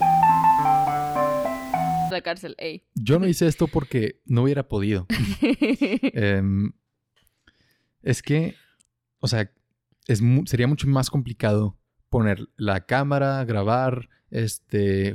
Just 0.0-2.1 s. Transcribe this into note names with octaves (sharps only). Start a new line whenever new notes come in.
E2 G5
A5
C4
A5
D3
G5
D3 F#5
C4 D5
C4 E5
E2 F#5